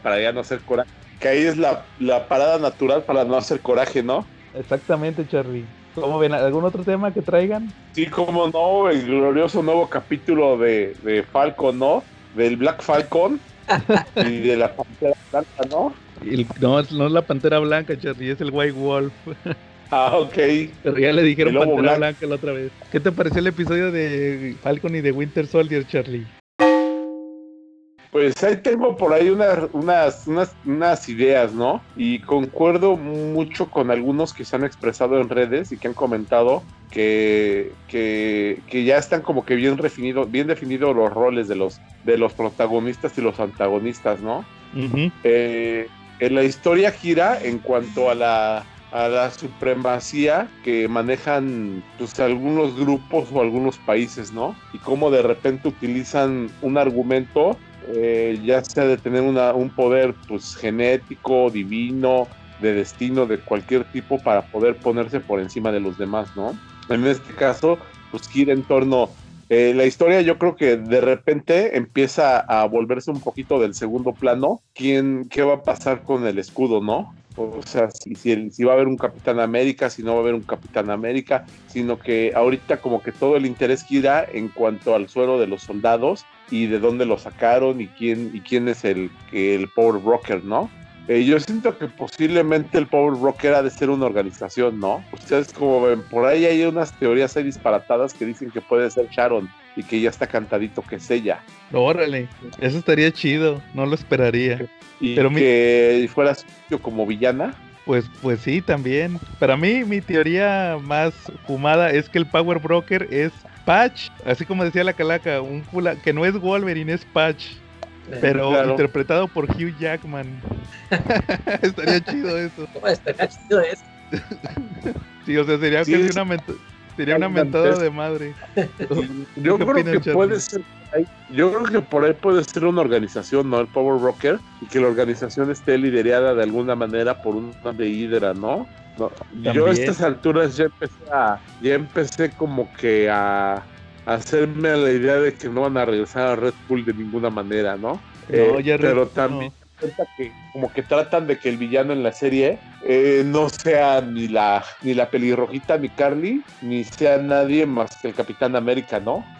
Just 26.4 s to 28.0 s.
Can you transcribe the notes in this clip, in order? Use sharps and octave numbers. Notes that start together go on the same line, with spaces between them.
D#4 C5 F#5 A5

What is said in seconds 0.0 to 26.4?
Para ya no hacer coraje. Que ahí es la, la parada natural para no hacer coraje, ¿no? Exactamente, Charlie. ¿Cómo ven? ¿Algún otro tema que traigan? Sí, como no, el glorioso nuevo capítulo de, de Falcon, ¿no? Del Black Falcon y de la Pantera Blanca, ¿no? no, no es la Pantera Blanca, Charlie, es el White Wolf. Ah, ok. Pero ya le dijeron Pantera Blanca la otra vez. ¿Qué te pareció el episodio de Falcon y de Winter Soldier, Charlie?